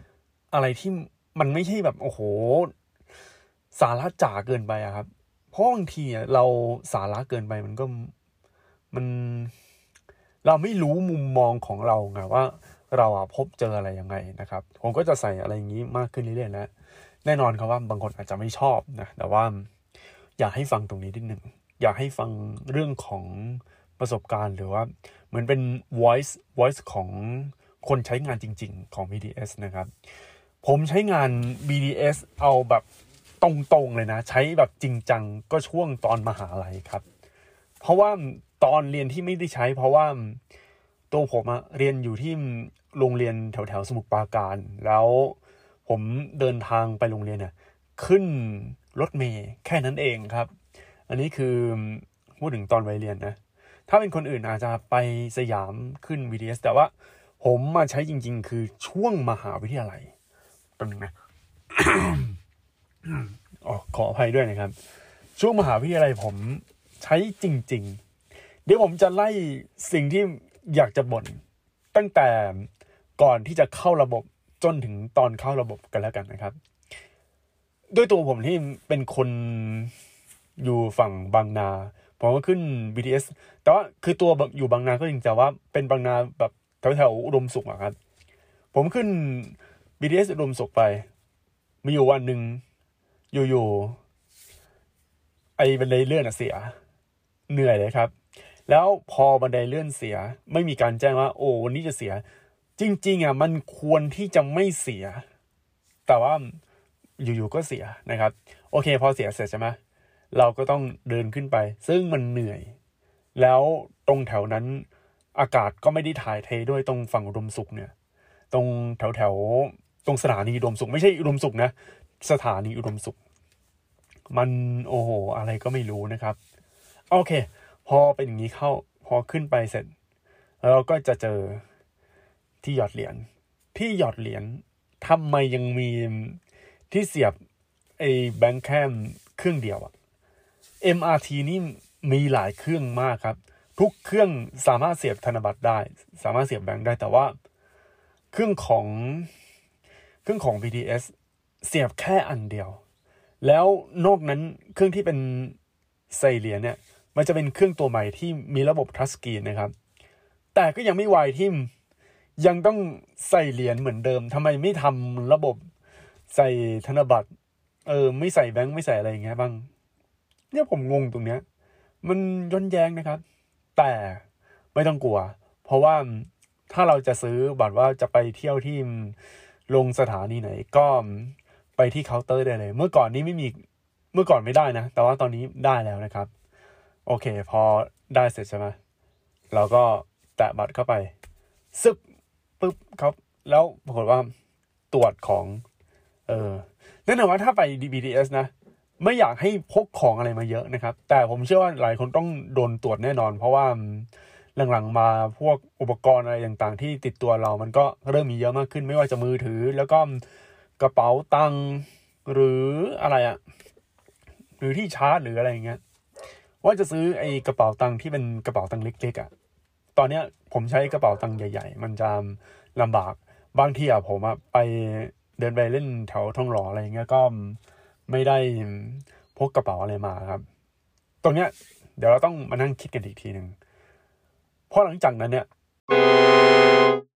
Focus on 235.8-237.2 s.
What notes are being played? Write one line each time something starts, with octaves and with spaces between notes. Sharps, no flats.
C3 B3 G#4 C6